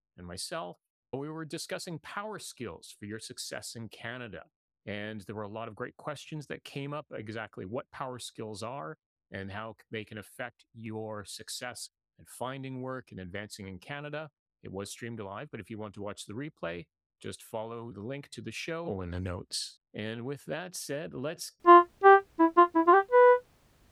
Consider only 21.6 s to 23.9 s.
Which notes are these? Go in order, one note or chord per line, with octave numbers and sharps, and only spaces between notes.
F4
G4
E4
F4
E4
F4
G4
B4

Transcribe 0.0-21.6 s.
and myself. We were discussing power skills for your success in Canada. And there were a lot of great questions that came up exactly what power skills are and how they can affect your success and finding work and advancing in Canada. It was streamed live, but if you want to watch the replay, just follow the link to the show in the notes. And with that said, let's